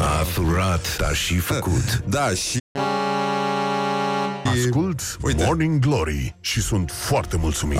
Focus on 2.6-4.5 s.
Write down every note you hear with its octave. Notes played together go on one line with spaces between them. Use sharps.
C#3 G3 C#4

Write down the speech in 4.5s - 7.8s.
Ascult Uite. Morning Glory și sunt foarte mulțumit.